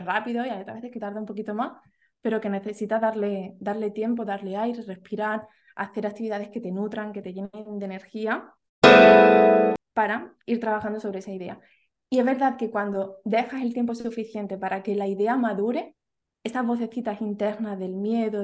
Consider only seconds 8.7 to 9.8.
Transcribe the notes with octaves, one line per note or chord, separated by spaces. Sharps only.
G3 A3 B3 E4 G#4 C5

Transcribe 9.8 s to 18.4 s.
para ir trabajando sobre esa idea. Y es verdad que cuando dejas el tiempo suficiente para que la idea madure, esas vocecitas internas del miedo,